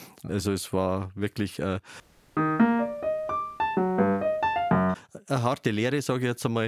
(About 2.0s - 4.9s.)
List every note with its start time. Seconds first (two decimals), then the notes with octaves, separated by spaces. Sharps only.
2.37 D#3
2.60 A#3
2.79 D5
3.03 D#5
3.29 D6
3.60 A5
3.77 F#3
3.98 G2
4.21 D#5
4.43 A5
4.56 F5
4.71 F#2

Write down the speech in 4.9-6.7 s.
äh, eine harte Lehre, sage ich jetzt einmal.